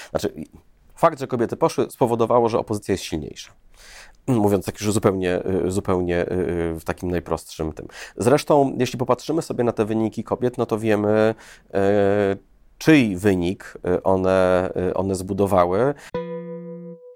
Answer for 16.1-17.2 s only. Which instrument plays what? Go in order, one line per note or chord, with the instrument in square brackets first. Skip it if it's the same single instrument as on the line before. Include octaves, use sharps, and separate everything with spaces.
[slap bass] F3 [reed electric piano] B4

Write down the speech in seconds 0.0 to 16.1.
Znaczy, fakt, że kobiety poszły, spowodowało, że opozycja jest silniejsza. Mówiąc tak już zupełnie, zupełnie w takim najprostszym tym. Zresztą, jeśli popatrzymy sobie na te wyniki kobiet, no to wiemy, e, czyj wynik y, one, y, one zbudowały